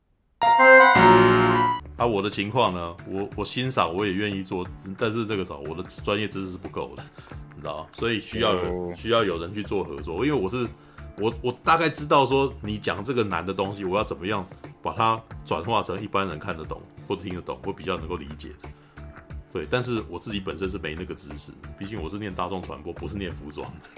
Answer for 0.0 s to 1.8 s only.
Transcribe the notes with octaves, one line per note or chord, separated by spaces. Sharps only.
F5 A#5
C4 C5 C6
F#5 B5 C6
A#1 F#3 F4 A#5
B5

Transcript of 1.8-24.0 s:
啊，我的情况呢，我我欣赏，我也愿意做，但是这个时候我的专业知识是不够的，你知道？所以需要有需要有人去做合作，因为我是我我大概知道说你讲这个难的东西，我要怎么样把它转化成一般人看得懂或听得懂或比较能够理解的。对，但是我自己本身是没那个知识，毕竟我是念大众传播，不是念服装，